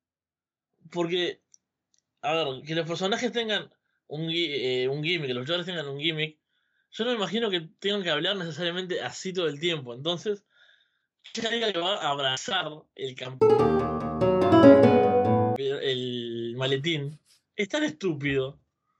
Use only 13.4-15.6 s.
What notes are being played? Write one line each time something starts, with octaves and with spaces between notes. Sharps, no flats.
A4
G#4
D#2 G4
D#2
D#2
F#3
G2 F4
E4
G#3 C#4
G2 B3
G2
A2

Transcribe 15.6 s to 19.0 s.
el maletín es tan estúpido.